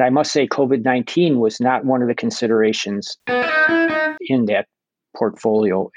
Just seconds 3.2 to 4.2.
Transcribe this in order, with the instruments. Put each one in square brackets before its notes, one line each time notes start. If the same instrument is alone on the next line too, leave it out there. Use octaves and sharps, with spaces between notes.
[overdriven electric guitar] B3
E4
D#4
E4
D#4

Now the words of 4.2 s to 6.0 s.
in that portfolio